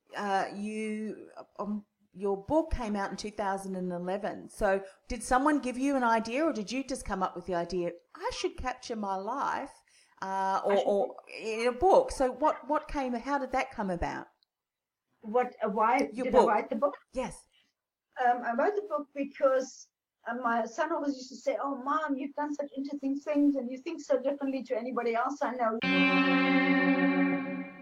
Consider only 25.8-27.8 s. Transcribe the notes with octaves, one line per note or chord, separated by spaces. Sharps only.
F#3 C4 C#4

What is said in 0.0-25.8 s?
uh, you. Um, your book came out in 2011. So, did someone give you an idea, or did you just come up with the idea? I should capture my life uh, or, or, in a book. So what what came? How did that come about? What? Uh, why Your did book. I write the book? Yes. Um, I wrote the book because uh, my son always used to say, "Oh, mom, you've done such interesting things, and you think so differently to anybody else I know.